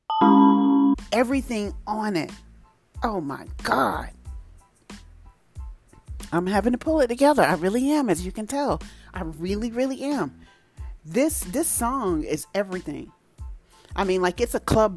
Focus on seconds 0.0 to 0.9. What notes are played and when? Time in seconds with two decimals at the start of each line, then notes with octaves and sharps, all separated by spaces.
0.10 A5
0.21 G#3 C#4 E4 B5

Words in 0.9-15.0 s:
everything on it. Oh my God. I'm having to pull it together. I really am, as you can tell. I really, really am. This this song is everything. I mean, like it's a club